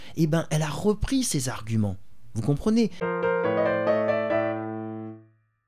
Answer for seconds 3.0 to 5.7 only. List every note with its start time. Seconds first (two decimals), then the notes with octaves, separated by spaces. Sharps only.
3.01 F3 A#4 C5
3.23 A#4 C5
3.44 A2 B4 C#5
3.57 D#5
3.65 C5 D5
3.86 A3 C#5 D#5
4.08 D5 E5
4.30 A2 D5 E5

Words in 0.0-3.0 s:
et ben, elle a repris ces arguments. Vous comprenez?